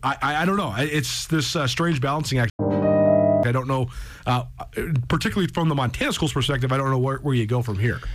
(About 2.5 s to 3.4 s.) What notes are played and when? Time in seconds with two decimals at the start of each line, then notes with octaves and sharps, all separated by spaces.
2.59 G#2 D#3 G3 A#3 D4
2.82 D#5
3.06 E5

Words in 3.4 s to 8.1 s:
I don't know, uh, particularly from the Montana schools perspective, I don't know where, where you go from here.